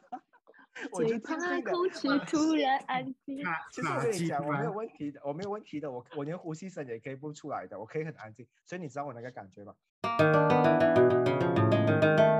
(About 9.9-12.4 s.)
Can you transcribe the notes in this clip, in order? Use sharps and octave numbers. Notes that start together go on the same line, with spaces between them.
A#3
D#3
D4
B3
E3
E3
B2
B2
C#3
F3
A2
G#3
D#3
D#3
A3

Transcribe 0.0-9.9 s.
我就嘴巴静静的空气突然安静。卡其实我卡机跟你讲，我没有突问题的，我没有问题的，我我连呼吸声也可以不出来的，我可以很安静，所以你知道我那个感觉吗？